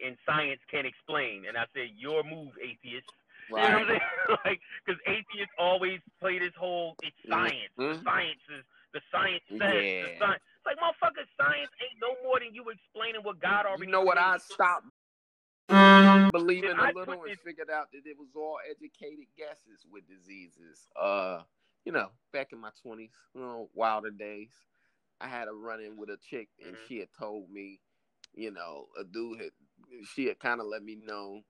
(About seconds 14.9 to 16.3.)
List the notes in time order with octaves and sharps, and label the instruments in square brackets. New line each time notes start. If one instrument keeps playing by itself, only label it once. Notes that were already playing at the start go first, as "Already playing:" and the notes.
[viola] G3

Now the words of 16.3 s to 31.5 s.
believing I a little and this- figured out that it was all educated guesses with diseases. Uh, you know, back in my twenties, you know, wilder days, I had a run in with a chick, and Mhm. she had told me, you know, a dude had, she had kind of let me know,